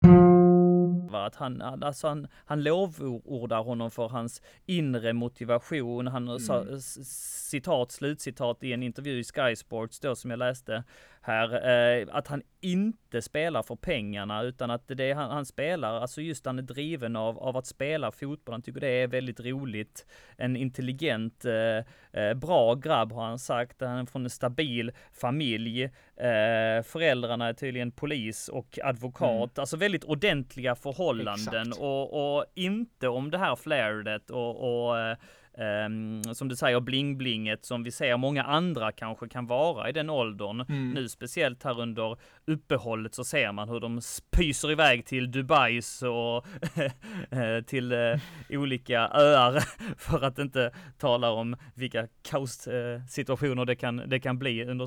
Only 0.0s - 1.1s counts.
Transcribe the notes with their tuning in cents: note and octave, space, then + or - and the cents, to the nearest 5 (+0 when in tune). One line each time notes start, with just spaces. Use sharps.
F3 +25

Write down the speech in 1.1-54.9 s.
va, att han, alltså han, han lovordar honom för hans inre motivation. Han mm. sa, citat, slutcitat i en intervju i Sky Sports då som jag läste här, eh, att han inte spelar för pengarna utan att det är han, han spelar, alltså just han är driven av, av att spela fotboll. Han tycker det är väldigt roligt. En intelligent eh, eh bra grabb har han sagt. Han är från en stabil familj. Eh, föräldrarna är tydligen polis och advokat. Mm. Alltså väldigt ordentliga förhållanden och, och, inte om det här flärdet och, och eh, Um, som du säger, bling-blinget som vi ser många andra kanske kan vara i den åldern. Mm. Nu speciellt här under uppehållet så ser man hur de pyser iväg till Dubais och eh, till uh, olika öar för att inte tala om vilka kaossituationer uh, det kan, det kan bli under